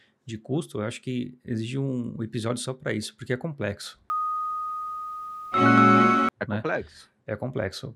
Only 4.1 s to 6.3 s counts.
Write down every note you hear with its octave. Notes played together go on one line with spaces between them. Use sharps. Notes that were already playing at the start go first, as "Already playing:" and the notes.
Already playing: D#6
A#2 G#3 C#4 F#4 E6
F#6
E6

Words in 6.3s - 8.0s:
É né? complexo. É complexo.